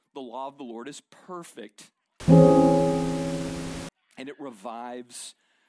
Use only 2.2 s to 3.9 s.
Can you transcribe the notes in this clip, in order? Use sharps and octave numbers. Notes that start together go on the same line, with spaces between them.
E3 C4 C#4 G#4